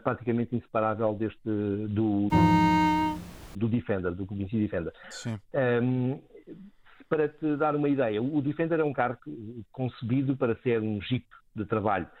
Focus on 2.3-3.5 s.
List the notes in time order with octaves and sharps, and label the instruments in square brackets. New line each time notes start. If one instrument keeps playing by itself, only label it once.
[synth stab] E2 G#2 F3 [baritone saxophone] D#4